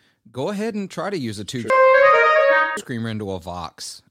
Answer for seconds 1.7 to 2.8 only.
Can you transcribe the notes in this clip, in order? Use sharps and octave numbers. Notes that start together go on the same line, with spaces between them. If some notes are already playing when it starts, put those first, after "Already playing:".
Already playing: C5
C#5
D#5
A#4
D#5
C#5
D#4